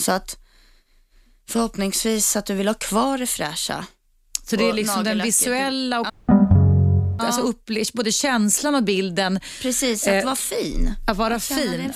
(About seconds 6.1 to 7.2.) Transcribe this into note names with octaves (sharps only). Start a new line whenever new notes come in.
G3 G#3 B3
F#2 C#3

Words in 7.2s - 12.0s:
alltså upple- både känslan och bilden Precis, att Eh, vara fin. Att vara känna fin.